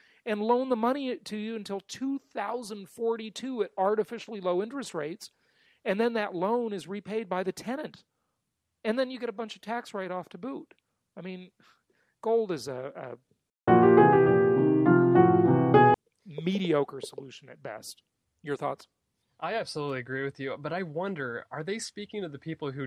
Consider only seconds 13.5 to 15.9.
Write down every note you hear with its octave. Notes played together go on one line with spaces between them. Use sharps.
A#2 F3 F#4
G4
C3 E3 G#4
G4
A#2 F3 G4
C3 D#3
C3 F3 F4
A2 F3 F#4
C3 E3
B2 G#4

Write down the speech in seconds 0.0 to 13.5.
and loan the money to you until 2042 at artificially low interest rates, and then that loan is repaid by the tenant. And then you get a bunch of tax write off to boot. I mean, gold is a,